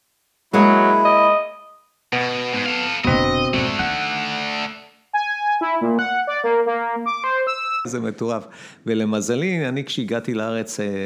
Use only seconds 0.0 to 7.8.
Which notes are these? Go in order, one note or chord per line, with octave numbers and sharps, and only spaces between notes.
F#3 G#3 A#3 E4 G#4
D#5
B2 B3
G#2
A4 F5
F1 B2 D3 C4 D#5
F2 G#2 D3 A3
D#3 F#5
G#5
E4
A#2
F#5
D5
A#3
A#3
D6
C5
E6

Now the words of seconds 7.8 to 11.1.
זה מטורף. ולמזלי, אני כשהגעתי לארץ אה,